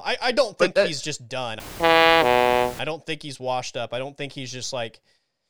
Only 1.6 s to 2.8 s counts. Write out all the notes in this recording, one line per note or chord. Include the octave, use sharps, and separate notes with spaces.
E3
B2